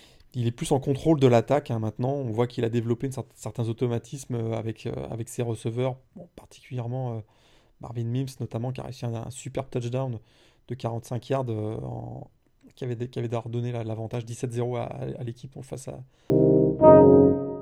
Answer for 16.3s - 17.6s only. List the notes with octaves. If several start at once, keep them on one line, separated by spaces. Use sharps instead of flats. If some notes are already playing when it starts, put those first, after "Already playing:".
Already playing: C2 C3 D#3
G#1 F#2 C#3 D#4